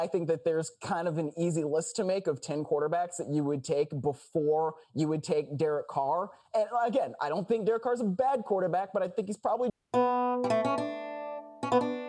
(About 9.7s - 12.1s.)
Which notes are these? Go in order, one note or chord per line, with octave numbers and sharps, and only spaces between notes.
B3
G3
A3
C#4
D4
C#4
B3
D4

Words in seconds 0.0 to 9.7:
I think that there's kind of an easy list to make of 10 quarterbacks that you would take before you would take Derek Carr. And again, I don't think Derek Carr's a bad quarterback, but I think he's probably